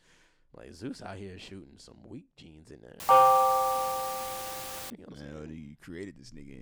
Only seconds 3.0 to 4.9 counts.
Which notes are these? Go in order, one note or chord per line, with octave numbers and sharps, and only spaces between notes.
C5 G5 A#5 D6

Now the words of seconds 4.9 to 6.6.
You know what I'm saying? he created this nigga.